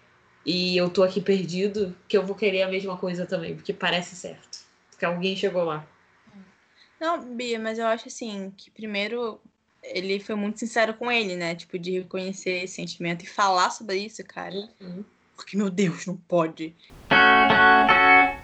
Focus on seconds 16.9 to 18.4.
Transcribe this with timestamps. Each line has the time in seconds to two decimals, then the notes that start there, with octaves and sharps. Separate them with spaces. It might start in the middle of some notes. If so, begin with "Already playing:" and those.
17.11 A3 C#4 F#4
17.50 A3 C#4 F#4
17.89 C#4 F#4 A4